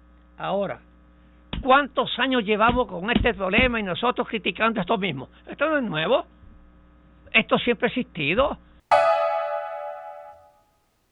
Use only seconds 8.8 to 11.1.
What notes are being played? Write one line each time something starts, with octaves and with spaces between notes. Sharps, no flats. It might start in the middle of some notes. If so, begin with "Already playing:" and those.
D5 E5 F#5 G#5 D#6